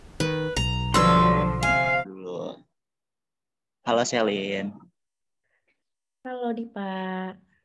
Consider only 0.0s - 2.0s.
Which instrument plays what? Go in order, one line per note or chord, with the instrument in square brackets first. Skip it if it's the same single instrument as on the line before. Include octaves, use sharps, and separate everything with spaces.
[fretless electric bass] D#3 [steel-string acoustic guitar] B4
[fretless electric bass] B1 [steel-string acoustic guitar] A#5
[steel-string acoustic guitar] G2 F#3 B4 [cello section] D3 F3 [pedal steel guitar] C6 E6
[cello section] C3 F5 [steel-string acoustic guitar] G#5